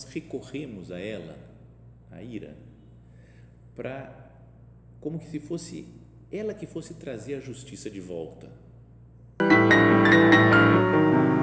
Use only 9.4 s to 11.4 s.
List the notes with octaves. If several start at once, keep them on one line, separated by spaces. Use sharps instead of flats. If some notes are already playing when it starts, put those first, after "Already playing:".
Already playing: E3 G3 F#6
A2 B6
A#1 A#6
G3
A6
E3 A#6
A2 A#6
A#1 F6
F#3
D#3
C3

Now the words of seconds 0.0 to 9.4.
recorremos a ela, a ira, para como que se fosse ela que fosse trazer a justiça de volta.